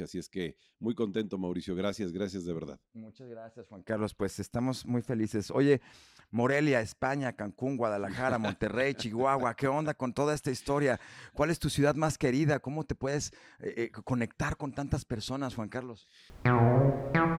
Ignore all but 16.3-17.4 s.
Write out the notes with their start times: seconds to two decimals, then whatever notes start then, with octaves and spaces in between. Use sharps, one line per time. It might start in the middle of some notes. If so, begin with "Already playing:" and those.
16.45 B2
16.56 A#2
16.67 B2
16.75 C3
16.79 C#3
17.14 E3